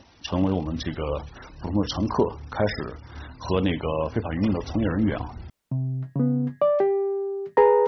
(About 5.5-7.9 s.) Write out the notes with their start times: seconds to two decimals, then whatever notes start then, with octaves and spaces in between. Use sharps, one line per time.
5.71 C3
6.16 C#3 B3
6.62 D5
6.80 G4
7.57 G#4 B4 A#5